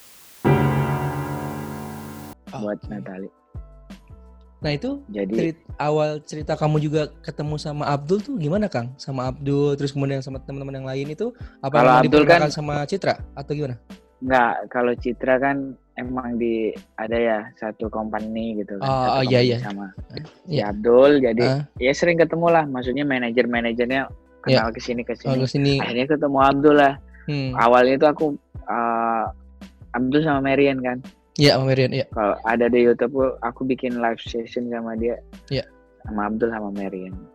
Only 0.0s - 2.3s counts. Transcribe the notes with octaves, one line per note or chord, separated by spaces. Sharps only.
F#1 D2 C#3 G4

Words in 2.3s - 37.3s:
Oh, buat oke. Natali. Nah itu Jadi cerit- awal cerita kamu juga ketemu sama Abdul tuh gimana Kang? Sama Abdul terus kemudian sama teman-teman yang lain itu apa Kalau Abdul kan- sama Citra atau gimana? nggak kalau Citra kan emang di ada ya satu company gitu kan. Oh, satu oh, iya, iya. Sama Iya. Abdul. Jadi Ah. ya sering ketemu lah. Maksudnya manajer-manajernya kenal ke sini ke Oh, sini. ke sini. Akhirnya ketemu Abdul lah. Hmm. Awalnya itu aku uh, Abdul sama Marian kan. Iya, sama Marian, iya. Kalau ada di YouTube aku bikin live session sama dia. Iya. Sama Abdul sama Marian.